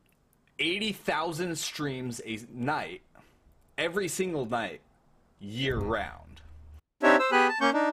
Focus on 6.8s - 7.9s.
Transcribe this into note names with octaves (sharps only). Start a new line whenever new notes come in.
C4 D4 D#4 G4 C#5 E5
C5 E6
B3 G4 G#4 G#5 B5 F#6
A5
A#3 C#4 C#6 G6
D4 D#4